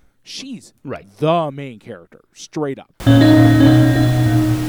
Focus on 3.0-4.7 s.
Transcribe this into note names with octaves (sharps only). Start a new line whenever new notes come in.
A#2 C#4
D#4
A#2
C#4
B2 D#4
B2 D#4
A#2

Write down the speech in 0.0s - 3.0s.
she's Right. the main character, straight up.